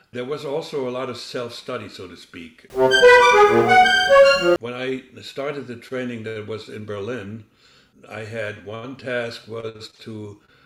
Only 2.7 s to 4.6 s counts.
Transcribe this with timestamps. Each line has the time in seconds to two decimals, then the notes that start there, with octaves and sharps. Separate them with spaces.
2.75 C3
2.91 G6
3.03 B4
3.21 D6
3.34 G#4
3.48 A#2
3.68 F#5
3.84 G6
4.10 C#5
4.24 F6
4.39 F3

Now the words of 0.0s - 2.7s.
There was also a lot of self study, so to speak.